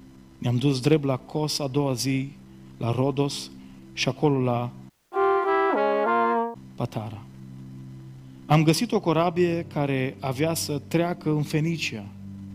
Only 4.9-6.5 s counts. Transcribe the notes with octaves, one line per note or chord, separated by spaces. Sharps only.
F4 G4
E4 G4
G#3 C#4
A#3 F4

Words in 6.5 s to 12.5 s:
Patara. Am găsit o corabie care avea să treacă în Fenicia.